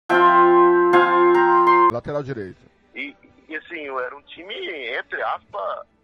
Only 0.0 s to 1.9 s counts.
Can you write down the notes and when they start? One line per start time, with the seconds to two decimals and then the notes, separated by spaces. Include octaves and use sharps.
0.09 F3 C4 F4 E5 G5
0.93 F3 C4 F4 F5 G#5
1.34 G5 A#5
1.67 C6